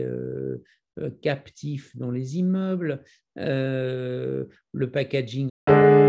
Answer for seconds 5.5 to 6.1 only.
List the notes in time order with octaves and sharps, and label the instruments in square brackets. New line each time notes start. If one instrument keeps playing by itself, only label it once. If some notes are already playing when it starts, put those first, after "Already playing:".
[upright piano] D3 G#3 D4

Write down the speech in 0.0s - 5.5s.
euh, euh, captifs dans les immeubles, le packaging